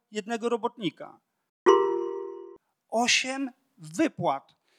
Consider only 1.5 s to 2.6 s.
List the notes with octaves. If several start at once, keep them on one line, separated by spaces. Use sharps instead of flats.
F4 G4 G#4 A#4 A#5 C6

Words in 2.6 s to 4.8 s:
Osiem wypłat.